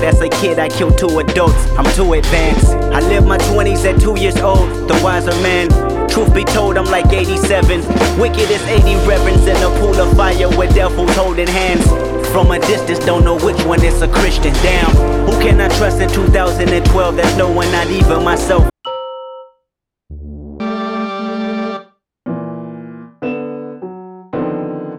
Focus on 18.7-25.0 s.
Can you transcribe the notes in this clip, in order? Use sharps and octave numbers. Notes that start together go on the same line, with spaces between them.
C5 A#5 E6 F#7
D2
G3 A3 D5
A3
A#2 E3
D3 B3 E7
F#3
D3 D#3 F3 B3 C4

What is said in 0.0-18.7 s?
As a kid, I killed two adults. I'm too advanced. I lived my 20s at two years old, the wiser man. Truth be told, I'm like 87. Wicked as 80 reverends in a pool of fire with devils holding hands. From a distance, don't know which one is a Christian. Damn, who can I trust in 2012? There's no one, not even myself.